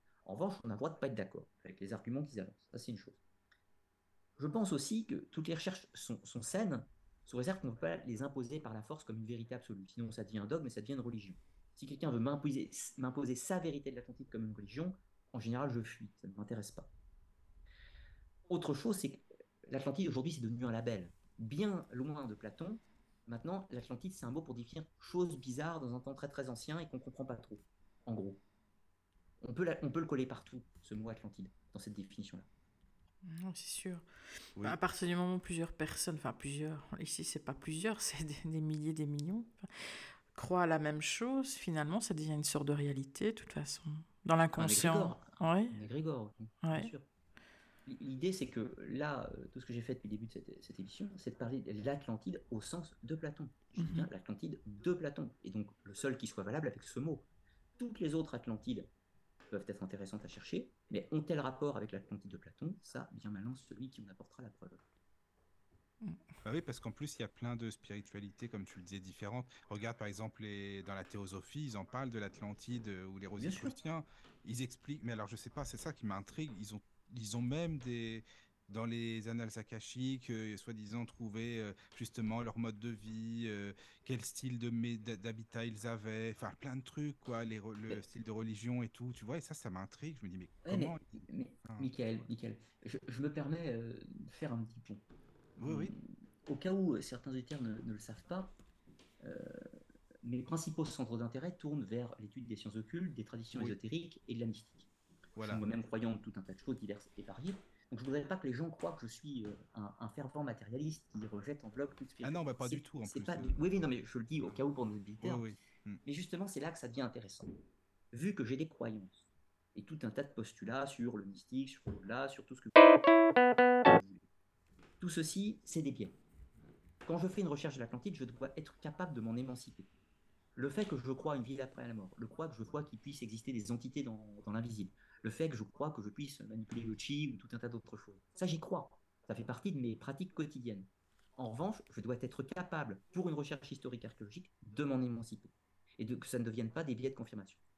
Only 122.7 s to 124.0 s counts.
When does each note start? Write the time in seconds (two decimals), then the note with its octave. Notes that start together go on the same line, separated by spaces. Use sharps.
122.76 D#4 E4 B4 C5 D5
123.04 E4 C#5
123.36 B3
123.58 B3
123.85 A1 F2 C#4 F#4 A5